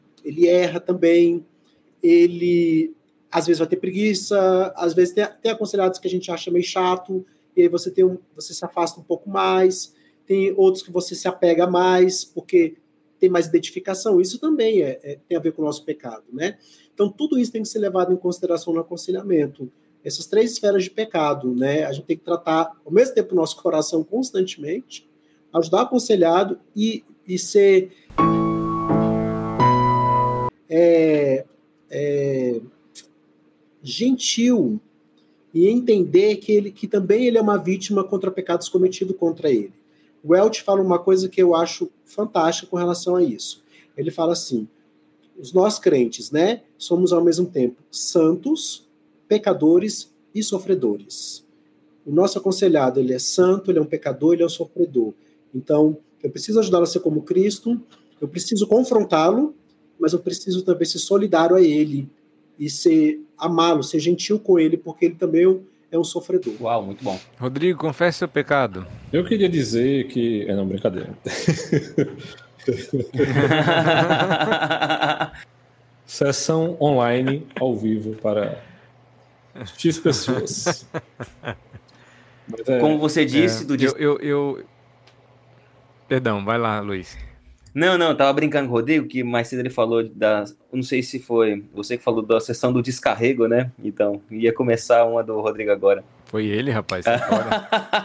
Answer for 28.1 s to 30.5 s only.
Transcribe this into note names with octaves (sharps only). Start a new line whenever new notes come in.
A2 E3 C#6
A2 E3
B2 B5